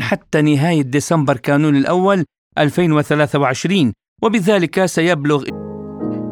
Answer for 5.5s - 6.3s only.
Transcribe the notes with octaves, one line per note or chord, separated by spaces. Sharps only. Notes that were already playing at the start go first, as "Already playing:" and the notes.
Already playing: F2 D#3 G#3 D#4 G#4
A#2 F3 G#3 D#4 A#4